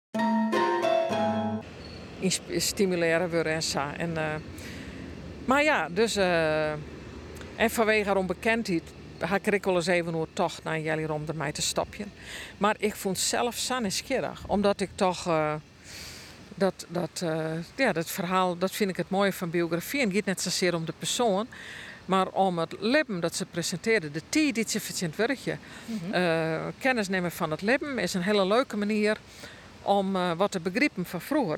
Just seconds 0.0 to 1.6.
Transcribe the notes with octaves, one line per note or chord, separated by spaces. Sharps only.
A3 A#5
F4 G4 C5 F#5 A#5
C#5 E5 F5
G#2 A3 G#5